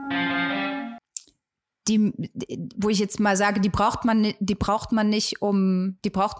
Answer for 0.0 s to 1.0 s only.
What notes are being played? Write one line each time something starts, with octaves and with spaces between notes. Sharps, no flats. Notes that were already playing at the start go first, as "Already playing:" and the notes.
Already playing: C#4
F3
F3
G3
A#3